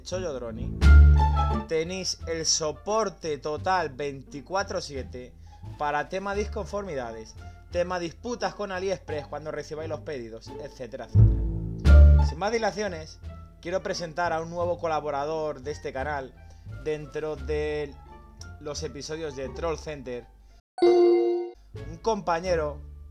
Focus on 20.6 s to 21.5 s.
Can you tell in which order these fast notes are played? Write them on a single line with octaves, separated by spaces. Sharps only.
F#5 F4 A#4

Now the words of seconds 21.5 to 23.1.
un compañero